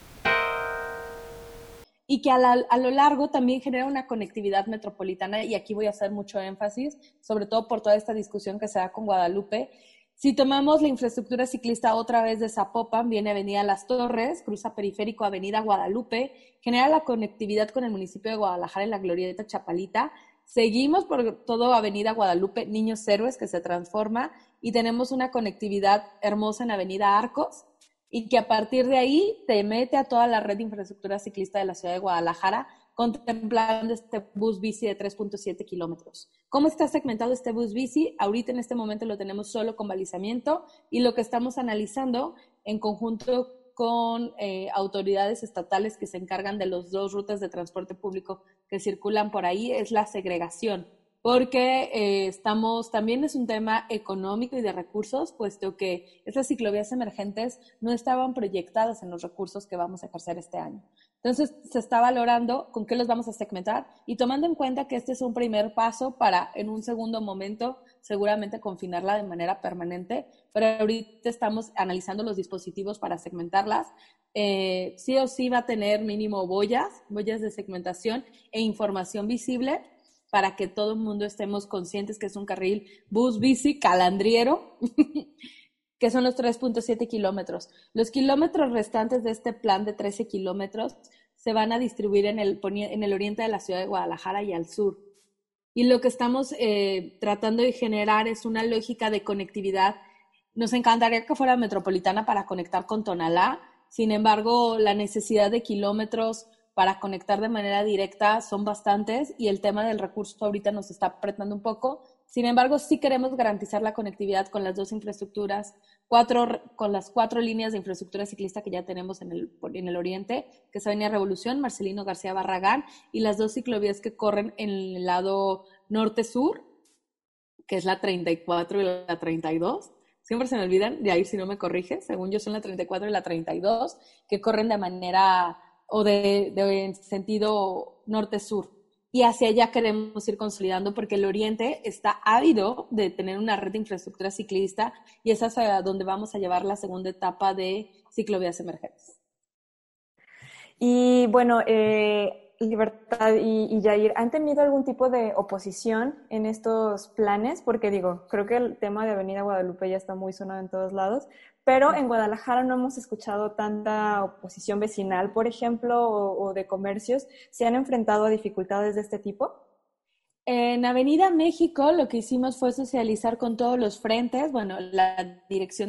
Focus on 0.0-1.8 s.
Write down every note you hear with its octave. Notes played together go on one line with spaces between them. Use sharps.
A#4 C5 D#5 E5 F#5 G5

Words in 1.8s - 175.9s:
y que a, a, lo largo también genera una conectividad metropolitana y aquí voy a hacer mucho énfasis, sobre todo por toda esta discusión que se da con Guadalupe. Si tomamos la infraestructura ciclista otra vez de Zapopan, viene Avenida Las Torres, cruza periférico Avenida Guadalupe, genera la conectividad con el municipio de Guadalajara en la Glorieta Chapalita. Seguimos por todo Avenida Guadalupe, Niños Héroes, que se transforma, y tenemos una conectividad hermosa en Avenida Arcos, y que a partir de ahí te mete a toda la red de infraestructura ciclista de la ciudad de Guadalajara, contemplando este bus bici de 3.7 kilómetros. ¿Cómo está segmentado este bus bici? Ahorita en este momento lo tenemos solo con balizamiento y lo que estamos analizando en conjunto con eh, autoridades estatales que se encargan de las dos rutas de transporte público que circulan por ahí es la segregación porque eh, estamos, también es un tema económico y de recursos, puesto que estas ciclovías emergentes no estaban proyectadas en los recursos que vamos a ejercer este año. Entonces, se está valorando con qué los vamos a segmentar y tomando en cuenta que este es un primer paso para, en un segundo momento, seguramente confinarla de manera permanente, pero ahorita estamos analizando los dispositivos para segmentarlas. Eh, sí o sí va a tener mínimo boyas, boyas de segmentación e información visible para que todo el mundo estemos conscientes que es un carril bus bici calandriero, que son los 3.7 kilómetros. Los kilómetros restantes de este plan de 13 kilómetros se van a distribuir en el, en el oriente de la ciudad de Guadalajara y al sur. Y lo que estamos eh, tratando de generar es una lógica de conectividad. Nos encantaría que fuera metropolitana para conectar con Tonalá. Sin embargo, la necesidad de kilómetros para conectar de manera directa son bastantes y el tema del recurso ahorita nos está apretando un poco. Sin embargo, sí queremos garantizar la conectividad con las dos infraestructuras, cuatro, con las cuatro líneas de infraestructura ciclista que ya tenemos en el, en el oriente, que es Avenida Revolución, Marcelino García Barragán, y las dos ciclovías que corren en el lado norte-sur, que es la 34 y la 32. Siempre se me olvidan de ahí si no me corrige. Según yo son la 34 y la 32, que corren de manera o de, sentido norte-sur. Y hacia allá queremos ir consolidando porque el Oriente está ávido de tener una red de infraestructura ciclista y es hacia donde vamos a llevar la segunda etapa de ciclovías emergentes. Y bueno, eh, Libertad y, y, Jair, ¿han tenido algún tipo de oposición en estos planes? Porque digo, creo que el tema de Avenida Guadalupe ya está muy sonado en todos lados, pero en Guadalajara no hemos escuchado tanta oposición vecinal, por ejemplo, o, de comercios. ¿Se han enfrentado a dificultades de este tipo? En Avenida México lo que hicimos fue socializar con todos los frentes, bueno, la dirección